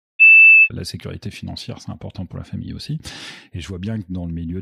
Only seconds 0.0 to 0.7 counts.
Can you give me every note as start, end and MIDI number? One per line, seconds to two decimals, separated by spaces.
0.20 0.63 100